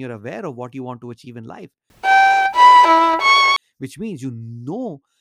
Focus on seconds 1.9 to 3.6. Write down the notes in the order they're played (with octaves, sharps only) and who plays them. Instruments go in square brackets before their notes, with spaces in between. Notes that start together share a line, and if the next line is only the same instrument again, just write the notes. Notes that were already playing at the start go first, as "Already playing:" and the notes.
[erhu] G5
B5
E4
C#6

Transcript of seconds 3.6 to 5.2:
which means you know